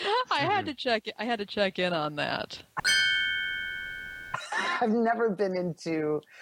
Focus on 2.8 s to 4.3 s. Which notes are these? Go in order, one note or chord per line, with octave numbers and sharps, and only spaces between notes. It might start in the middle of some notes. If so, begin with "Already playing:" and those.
F#6 G6 A6 C#7 G7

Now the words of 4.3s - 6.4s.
I've never been into.